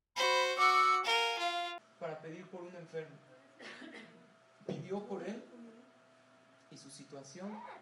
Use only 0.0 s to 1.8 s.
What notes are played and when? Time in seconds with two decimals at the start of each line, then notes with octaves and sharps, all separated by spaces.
0.17 F#4 C5 B5
0.58 F#4 F#5 D6 E6
1.05 A#4 F5 G#5
1.39 F4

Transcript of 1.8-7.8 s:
para pedir por un enfermo. Pidió por él y su situación